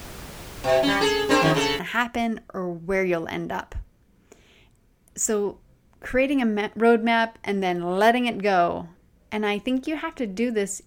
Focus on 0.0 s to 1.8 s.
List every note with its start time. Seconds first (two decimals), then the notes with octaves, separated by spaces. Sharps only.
0.64 B2
0.83 G3 C#4
1.01 G#4 A4
1.29 C4 D4 A#4
1.42 F2 D#3
1.54 C#3 D4 A4